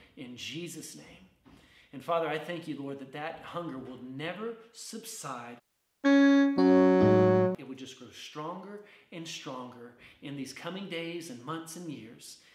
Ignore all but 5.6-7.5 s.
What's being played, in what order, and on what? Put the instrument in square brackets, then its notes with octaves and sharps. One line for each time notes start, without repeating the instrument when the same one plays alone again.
[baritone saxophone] C#4 [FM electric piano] G#6
[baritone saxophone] F#3 [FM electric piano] C#4
[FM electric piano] A2 G#3 D#4